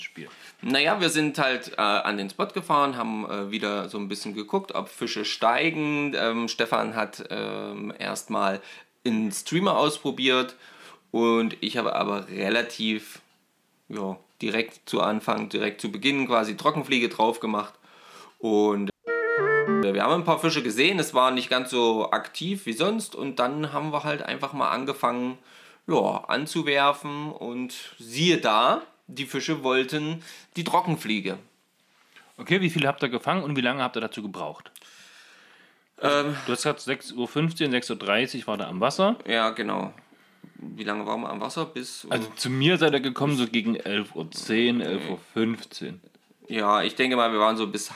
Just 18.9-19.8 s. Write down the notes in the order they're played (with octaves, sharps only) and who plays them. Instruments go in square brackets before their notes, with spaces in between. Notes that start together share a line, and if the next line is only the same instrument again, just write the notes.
[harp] E4 [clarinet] A#4
[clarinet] A4
A#4
[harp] D3 [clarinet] G4
[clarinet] A4
[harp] A3 [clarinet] G4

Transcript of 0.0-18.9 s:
Spiel. Naja, wir sind halt äh, an den Spot gefahren, haben äh, wieder so ein bisschen geguckt, ob Fische steigen. Ähm, Stefan hat ähm, erstmal einen Streamer ausprobiert und ich habe aber relativ ja, direkt zu Anfang, direkt zu Beginn quasi Trockenfliege drauf gemacht. Und